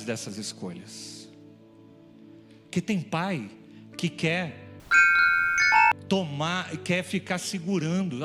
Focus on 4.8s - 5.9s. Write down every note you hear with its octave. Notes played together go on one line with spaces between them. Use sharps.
F6 G6 C#7 D#7
F6 F#6
F#6 A6 C#7
A5 A#5 E7